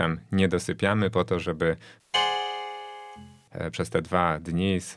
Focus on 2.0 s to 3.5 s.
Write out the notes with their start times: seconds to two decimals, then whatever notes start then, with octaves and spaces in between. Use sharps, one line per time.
2.14 G#4 C5 D5 F#5 C6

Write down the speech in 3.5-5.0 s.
przez te dwa dni,